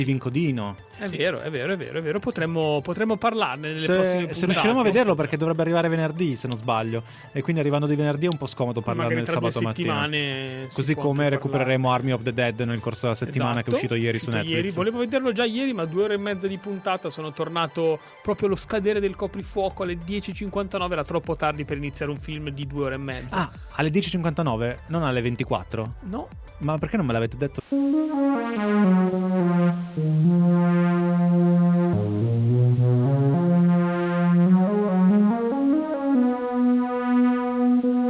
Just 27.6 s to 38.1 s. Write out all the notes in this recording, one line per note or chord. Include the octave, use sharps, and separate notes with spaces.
C#4
D#4
C#4
A#3
G#3
F#3
F#3
F3
D#3
F3
G#2
A#2
B2
B2
C#3
F3
F#3
G#3
F#3
G#3
A#3
C#4
D#4
C#4
B3
B3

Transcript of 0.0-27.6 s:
Divincodino. È vero, è vero, è vero, è vero. Potremmo, potremmo parlarne nelle Se, prossime se riusciremo a vederlo perché dovrebbe arrivare venerdì se non sbaglio e quindi arrivando di venerdì è un po' scomodo parlarne il sabato mattina. Così come recupereremo Army of the Dead nel corso della settimana che è Esatto, uscito ieri su Netflix. Ieri. Volevo vederlo già ieri, ma due ore e mezza di puntata sono tornato proprio allo scadere del coprifuoco alle 10.59. Era troppo tardi per iniziare un film di due ore e mezza. Ah, alle 10.59, non alle 24. no, Ma perché non me l'avete detto?